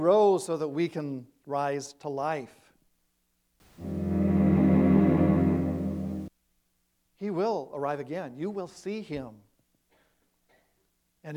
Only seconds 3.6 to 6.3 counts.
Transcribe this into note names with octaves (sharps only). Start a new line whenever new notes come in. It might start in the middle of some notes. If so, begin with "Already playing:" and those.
F2 D#3 G3